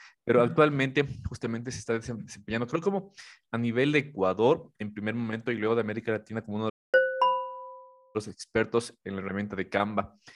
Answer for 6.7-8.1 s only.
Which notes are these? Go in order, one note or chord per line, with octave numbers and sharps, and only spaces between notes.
C5
B5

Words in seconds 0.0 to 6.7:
Pero actualmente, justamente se está desempeñando, creo como a nivel de Ecuador en primer momento y luego de América Latina como uno de